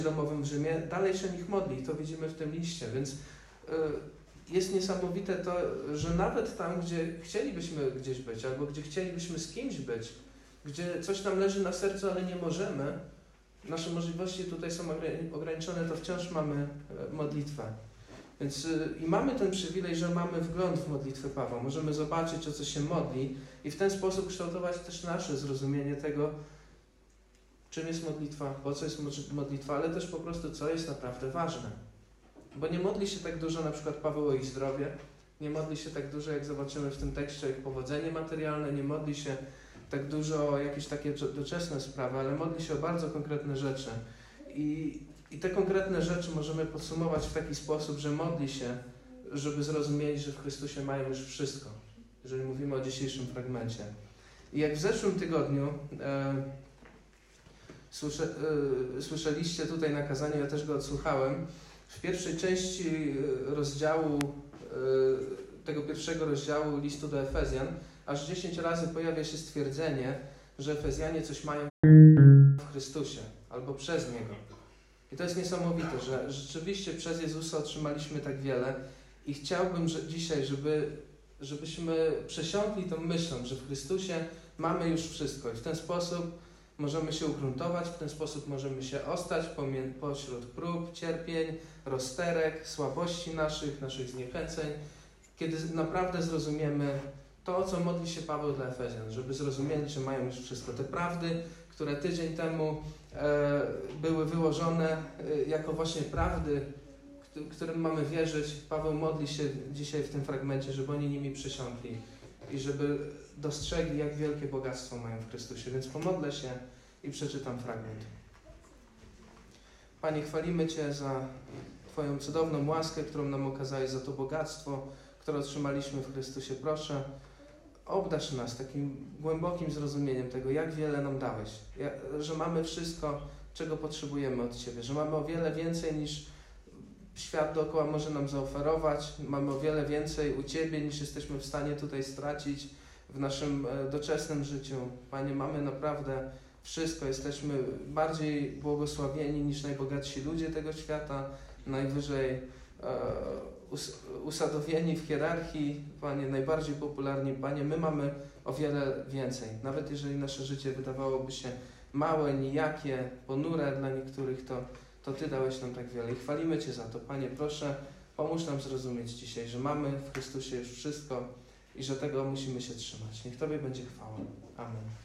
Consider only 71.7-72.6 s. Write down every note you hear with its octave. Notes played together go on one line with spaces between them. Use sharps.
D#3
C#3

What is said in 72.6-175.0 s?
w Chrystusie albo przez Niego. I to jest niesamowite, że rzeczywiście przez Jezusa otrzymaliśmy tak wiele i chciałbym że dzisiaj, żeby, żebyśmy przesiąkli tą myślą, że w Chrystusie mamy już wszystko i w ten sposób możemy się ugruntować, w ten sposób możemy się ostać pośród prób, cierpień, rozterek, słabości naszych, naszych zniechęceń, kiedy naprawdę zrozumiemy to, co modli się Paweł dla Efezjan, żeby zrozumieli, że mają już wszystko. Te prawdy, które tydzień temu e, były wyłożone e, jako właśnie prawdy, którym mamy wierzyć, Paweł modli się dzisiaj w tym fragmencie, żeby oni nimi przysiągli i żeby dostrzegli, jak wielkie bogactwo mają w Chrystusie. Więc pomodlę się i przeczytam fragment. Panie, chwalimy Cię za Twoją cudowną łaskę, którą nam okazałeś, za to bogactwo, które otrzymaliśmy w Chrystusie. Proszę, obdasz nas takim głębokim zrozumieniem tego, jak wiele nam dałeś, że mamy wszystko, czego potrzebujemy od Ciebie, że mamy o wiele więcej niż świat dookoła może nam zaoferować. Mamy o wiele więcej u Ciebie niż jesteśmy w stanie tutaj stracić w naszym e, doczesnym życiu. Panie, mamy naprawdę wszystko. Jesteśmy bardziej błogosławieni niż najbogatsi ludzie tego świata, najwyżej e, usadowieni w hierarchii, Panie, najbardziej popularni. Panie, my mamy o wiele więcej. Nawet jeżeli nasze życie wydawałoby się małe, nijakie, ponure dla niektórych, to to Ty dałeś nam tak wiele i chwalimy Cię za to. Panie, proszę, pomóż nam zrozumieć dzisiaj, że mamy w Chrystusie już wszystko i że tego musimy się trzymać. Niech Tobie będzie chwała. Amen.